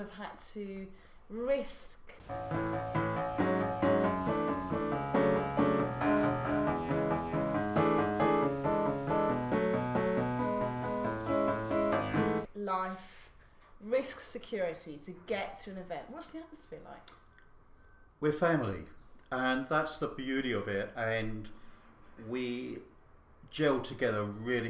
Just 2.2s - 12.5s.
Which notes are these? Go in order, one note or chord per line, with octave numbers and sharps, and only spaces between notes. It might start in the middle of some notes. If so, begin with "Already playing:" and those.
A1
A2 E3
A1
A2 E3
A1
G#2 F#3 C#4
A1
G#2 F#3 C#4
F#2
E3 A3 D4
F#2
E3 A3 D4
C#2
C#3 F#3 A3 D4
C#2
C#3 F#3 A3 D4
E1
D2 D3 G#3
E1
D2 D3 G#3
E2
C#3 E3 G#3
E2
C#3 E3 G#3
G#2
E3 A3 D4 G#4
G#2
E3 A3 D4 G#4
C#3
E3 G#3 D4 A4
C#3
E3 G#3 D4 A4
B2
F#3 A3
B2
F#3 A3
B2
G#3 B3
B2
G#3 B3
A2
G#3 C#4 E4
A2
G#3 C#4 E4
G#1
G#2 E3 A3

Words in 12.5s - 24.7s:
life, risk security to get to an event? What's the atmosphere like? we're family, and that's the beauty of it. And we gel together really